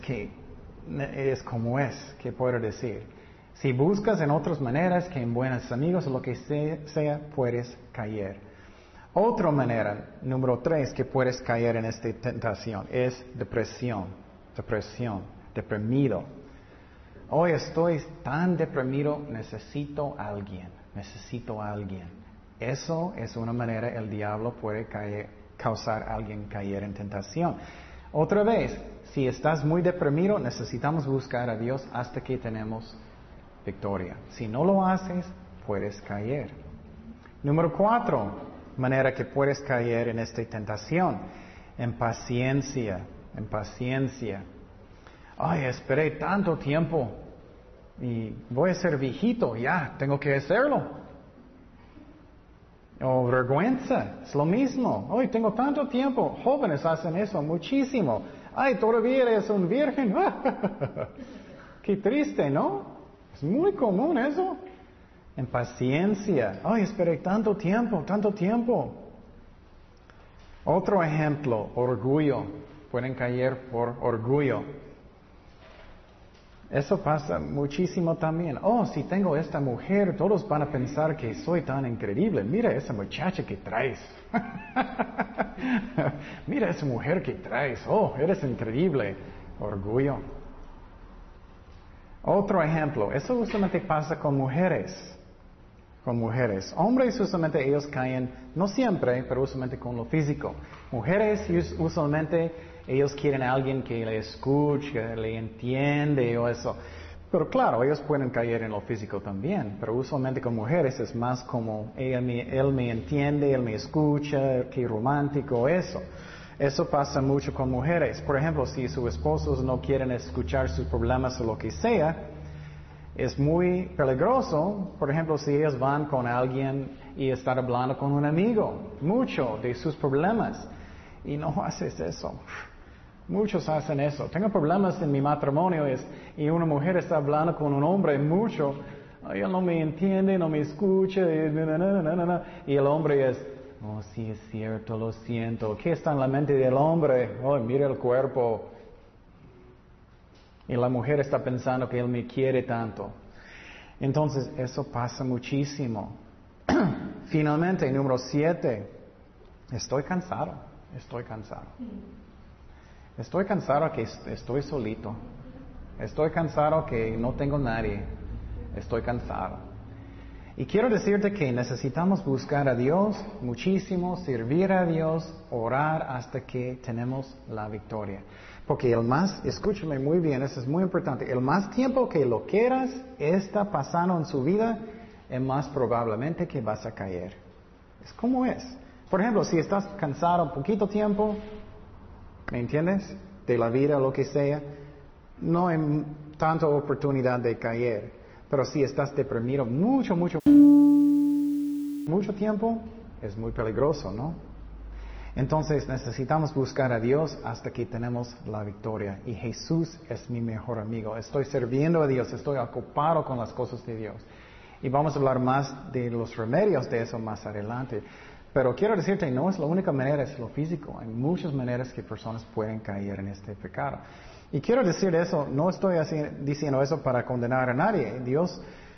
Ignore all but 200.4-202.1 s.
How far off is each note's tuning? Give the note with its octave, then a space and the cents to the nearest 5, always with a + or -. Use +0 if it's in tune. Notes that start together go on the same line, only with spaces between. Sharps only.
D4 -30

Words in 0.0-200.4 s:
que es como es, ¿qué puedo decir? Si buscas en otras maneras que en buenos amigos o lo que sea, puedes caer. Otra manera, número tres, que puedes caer en esta tentación es depresión, depresión, deprimido. Hoy estoy tan deprimido, necesito a alguien, necesito a alguien. Eso es una manera el diablo puede causar a alguien caer en tentación. Otra vez, si estás muy deprimido, necesitamos buscar a Dios hasta que tenemos victoria. Si no lo haces, puedes caer. Número cuatro, manera que puedes caer en esta tentación, en paciencia, en paciencia ay, esperé tanto tiempo y voy a ser viejito, ya, tengo que hacerlo. O vergüenza, es lo mismo. Ay, tengo tanto tiempo. Jóvenes hacen eso muchísimo. Ay, todavía eres un virgen. Qué triste, ¿no? Es muy común eso. En paciencia. Ay, esperé tanto tiempo, tanto tiempo. Otro ejemplo, orgullo. Pueden caer por orgullo. Eso pasa muchísimo también. Oh, si tengo esta mujer, todos van a pensar que soy tan increíble. Mira esa muchacha que traes. Mira esa mujer que traes. Oh, eres increíble. Orgullo. Otro ejemplo, eso usualmente pasa con mujeres. Con mujeres. Hombres usualmente ellos caen, no siempre, pero usualmente con lo físico. Mujeres usualmente ellos quieren a alguien que le escuche, le entiende o eso. Pero claro, ellos pueden caer en lo físico también, pero usualmente con mujeres es más como él me, entiende, él me escucha, qué romántico eso. Eso pasa mucho con mujeres. Por ejemplo, si sus esposos no quieren escuchar sus problemas o lo que sea, es muy peligroso. Por ejemplo, si ellos van con alguien y están hablando con un amigo, mucho de sus problemas, y no haces eso. Muchos hacen eso. Tengo problemas en mi matrimonio y una mujer está hablando con un hombre mucho. él no me entiende, no me escucha. Y, el hombre es, oh, sí es cierto, lo siento. ¿Qué está en la mente del hombre? Oh, mira el cuerpo. Y la mujer está pensando que él me quiere tanto. Entonces, eso pasa muchísimo. Finalmente, número siete, estoy cansado, estoy cansado. Estoy cansado que estoy solito. Estoy cansado que no tengo nadie. Estoy cansado. Y quiero decirte que necesitamos buscar a Dios muchísimo, servir a Dios, orar hasta que tenemos la victoria. Porque el más, escúchame muy bien, eso es muy importante, el más tiempo que lo quieras está pasando en su vida, es más probablemente que vas a caer. Es como es. Por ejemplo, si estás cansado un poquito tiempo, ¿Me entiendes? De la vida lo que sea. No hay tanta oportunidad de caer. Pero si estás deprimido mucho, mucho,